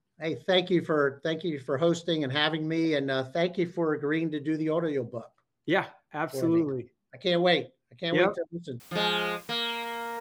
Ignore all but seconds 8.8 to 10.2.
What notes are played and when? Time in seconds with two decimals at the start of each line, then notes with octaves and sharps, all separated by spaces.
8.91 F3 G#3
9.49 A#3